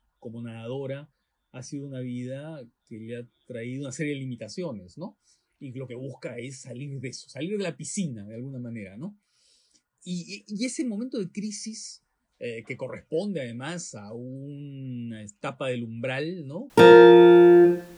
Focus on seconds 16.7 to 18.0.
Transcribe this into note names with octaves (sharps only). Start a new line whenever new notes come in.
F3 A#4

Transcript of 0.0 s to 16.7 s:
como nadadora ha sido una vida que le ha traído una serie de limitaciones, ¿no? Y lo que busca es salir de eso, salir de la piscina de alguna manera, ¿no? Y, ese momento de crisis eh, que corresponde además a una etapa del umbral, ¿no?